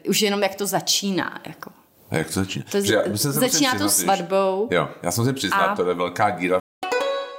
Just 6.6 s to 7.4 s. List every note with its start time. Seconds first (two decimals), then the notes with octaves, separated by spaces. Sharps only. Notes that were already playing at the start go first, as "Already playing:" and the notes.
6.83 F#4
6.92 B4
7.00 C#5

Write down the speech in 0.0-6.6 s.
už jenom jak to začíná, jako. A jak to začíná? To z... já, začíná to svatbou. Jo, já jsem si přiznal, a... to je velká díra